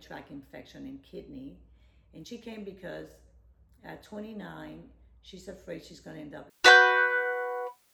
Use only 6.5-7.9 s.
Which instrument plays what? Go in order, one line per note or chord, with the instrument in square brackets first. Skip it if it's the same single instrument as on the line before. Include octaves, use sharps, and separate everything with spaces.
[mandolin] F#4 B4 F#5 G6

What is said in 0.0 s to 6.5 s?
tract infection in kidney. And she came because at 29, she's afraid she's going to end up